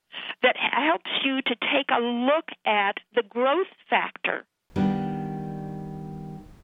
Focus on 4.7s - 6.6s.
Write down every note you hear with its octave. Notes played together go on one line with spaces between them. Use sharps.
D#3 G3 B3 D4